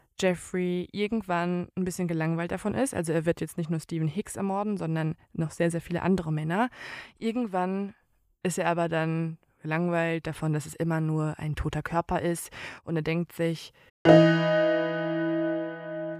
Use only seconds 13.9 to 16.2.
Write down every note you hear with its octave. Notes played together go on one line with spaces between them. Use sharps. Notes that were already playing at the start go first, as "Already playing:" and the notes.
E3 D#4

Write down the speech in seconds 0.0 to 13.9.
Jeffrey irgendwann ein bisschen gelangweilt davon ist. Also er wird jetzt nicht nur Stephen Hicks ermorden, sondern noch sehr, sehr viele andere Männer. Irgendwann ist er aber dann gelangweilt davon, dass es immer nur ein toter Körper ist und er denkt sich,